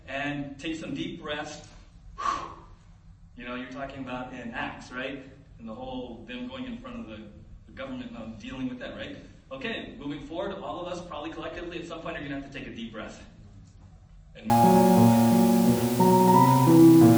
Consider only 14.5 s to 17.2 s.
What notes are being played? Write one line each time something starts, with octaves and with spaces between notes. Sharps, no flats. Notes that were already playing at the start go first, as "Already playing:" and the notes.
Already playing: A#2 G#5
F#3
A#2
F#3
B2
F#3 A#5
A#5
C3 B5
E3
A#2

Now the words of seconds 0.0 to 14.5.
and take some deep breaths. You know, you're talking about in Acts, right? And the whole, them going in front of the, the government and dealing with that, right? Okay, moving forward, all of us probably collectively at some point are going to have to take a deep breath and